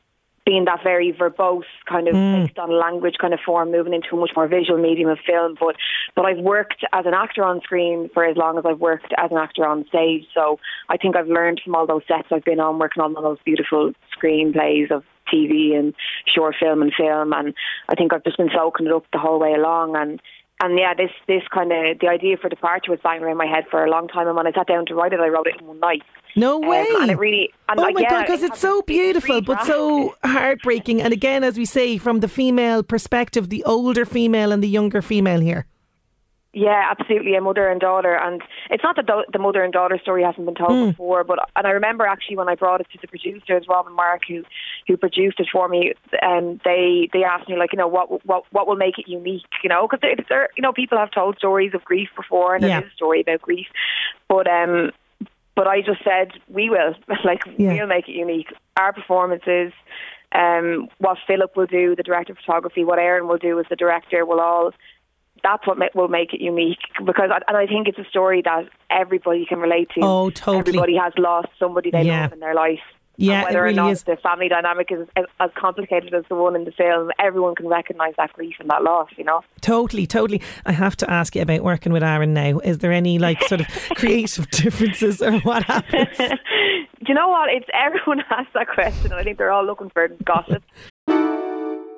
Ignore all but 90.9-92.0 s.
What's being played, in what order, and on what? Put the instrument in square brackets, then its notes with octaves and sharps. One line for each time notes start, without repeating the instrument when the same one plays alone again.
[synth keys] D#4 E4 F#4 A4 F#5 D6